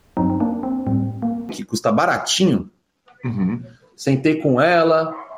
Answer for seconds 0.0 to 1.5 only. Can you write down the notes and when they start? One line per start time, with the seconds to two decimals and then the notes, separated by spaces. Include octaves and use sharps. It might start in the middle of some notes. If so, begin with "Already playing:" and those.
0.17 G2 F#3 C4 D#4
0.30 C4
0.40 A#3 D4
0.63 C4
0.87 A2 G3 C4
1.22 A#3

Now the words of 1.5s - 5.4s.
Que custa baratinho. Uhum. Sentei com ela,